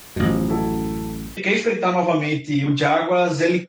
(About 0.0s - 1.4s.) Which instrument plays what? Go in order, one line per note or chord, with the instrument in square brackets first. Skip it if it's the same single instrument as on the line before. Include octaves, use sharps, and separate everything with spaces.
[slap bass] A1 F#2 [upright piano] B2 D#3 F3
[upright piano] E4 F#4 A4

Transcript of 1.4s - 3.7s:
quer enfrentar novamente o Jaguars, ele